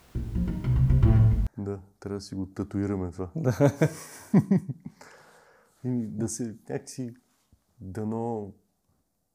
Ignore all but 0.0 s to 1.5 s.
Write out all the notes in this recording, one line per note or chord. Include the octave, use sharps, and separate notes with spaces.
A2
F3
D#3
B1
C3
C3
A2
F2
G#1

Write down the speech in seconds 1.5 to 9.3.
Да, трябва да си го татуираме това. Да. И да се някакси дано